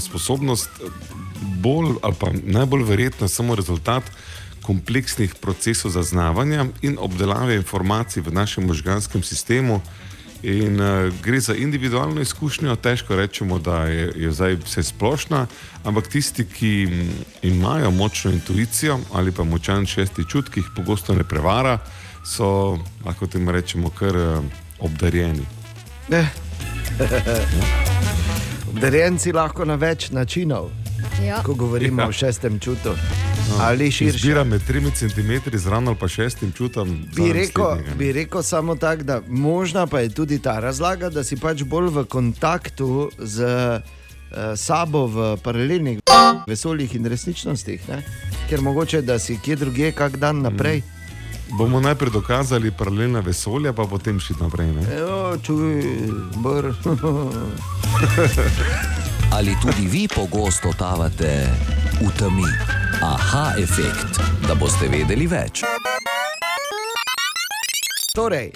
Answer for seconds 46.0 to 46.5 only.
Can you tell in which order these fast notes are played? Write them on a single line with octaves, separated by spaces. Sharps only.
C5 G4 A#3